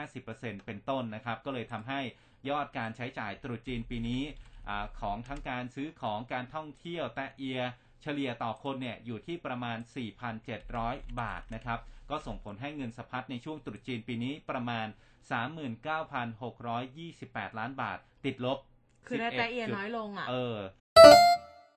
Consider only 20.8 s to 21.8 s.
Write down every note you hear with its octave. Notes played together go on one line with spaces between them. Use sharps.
E5
D4
F5